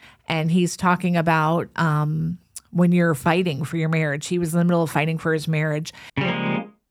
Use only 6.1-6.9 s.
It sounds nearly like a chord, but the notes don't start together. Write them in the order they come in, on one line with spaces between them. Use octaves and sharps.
C#3 G3 F3 A#3 G#3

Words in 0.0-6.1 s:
and he's talking about um, when you're fighting for your marriage. He was in the middle of fighting for his marriage.